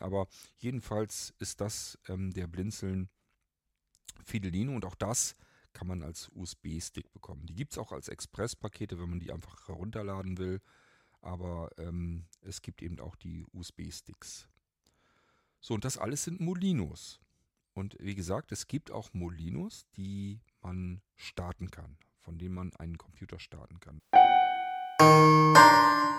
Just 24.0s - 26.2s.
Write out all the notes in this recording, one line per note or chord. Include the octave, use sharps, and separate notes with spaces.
F#5 G5
D#3
D4 A#5 C6 G6